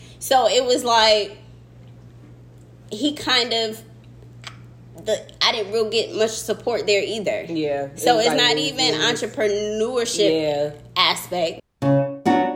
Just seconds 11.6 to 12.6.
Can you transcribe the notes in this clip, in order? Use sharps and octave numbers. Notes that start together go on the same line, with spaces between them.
C#3
F#3 B3 D4 F#4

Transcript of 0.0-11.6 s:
So it was like he kind of the I didn't real get much support there either. yeah So it's not even entrepreneurship yeah aspect.